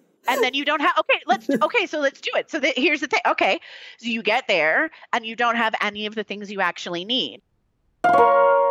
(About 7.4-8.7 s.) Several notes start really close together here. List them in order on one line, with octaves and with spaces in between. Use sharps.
F5 C6 C#5 A#4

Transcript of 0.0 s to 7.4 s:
and then you don't have okay let's okay so let's do it so that, here's the thing okay so you get there and you don't have any of the things you actually need